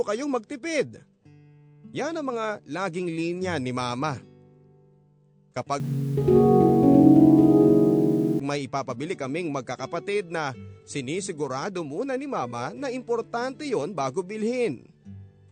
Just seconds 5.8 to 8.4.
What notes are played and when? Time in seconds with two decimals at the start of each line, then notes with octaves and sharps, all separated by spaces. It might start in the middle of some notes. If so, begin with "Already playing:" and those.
Already playing: C#3 E3 A#3
6.17 G#4
6.28 C#3 F#3 A#3 F#4
6.60 E4
6.83 C#4
6.94 C#3 F#3 A#3 D#4
7.16 E4
7.38 G#4
7.60 D#3 F#3 A#3 F#4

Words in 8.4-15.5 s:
may ipapabili kaming magkakapatid na sinisigurado muna ni mama na importante yon bago bilhin.